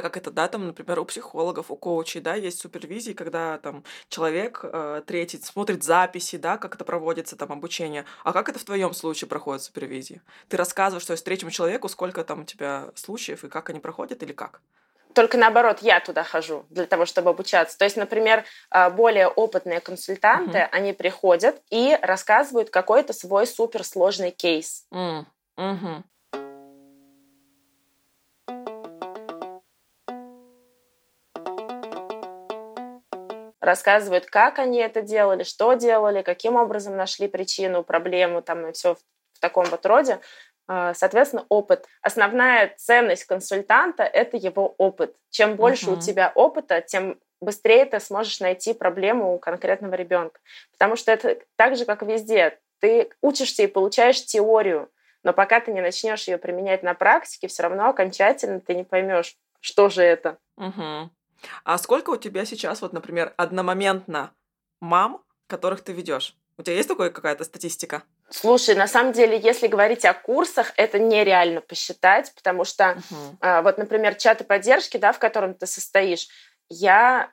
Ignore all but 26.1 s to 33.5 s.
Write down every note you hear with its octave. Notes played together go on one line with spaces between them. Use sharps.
C#3 C#4
B3
A3
E3
F#3
A3
E3
F#3
B3
E3
F#3
A3
B3
A3
E3
F#3
A3
F#3
A3
B3
F#3
A3